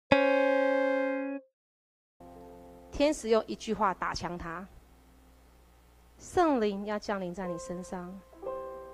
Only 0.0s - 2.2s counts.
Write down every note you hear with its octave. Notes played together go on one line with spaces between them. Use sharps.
C#4 C5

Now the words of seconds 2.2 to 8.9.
天使用一句话打枪他：“圣灵要降临在你身上。”